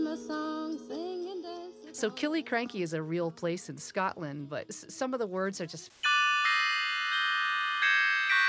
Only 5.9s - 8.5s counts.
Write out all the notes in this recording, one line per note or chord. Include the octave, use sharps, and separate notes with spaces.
D6 F#6 A6 D#7 F#7
D#6 E6 G6 A#6 C7 D#7
G6 G7
G6 G#6 A#6 C7 C#7 E7
C#6 F#6 G6 A#6 B6 D7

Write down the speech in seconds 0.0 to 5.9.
my song, sing So Killiecrankie is a real place in Scotland, but some of the words are just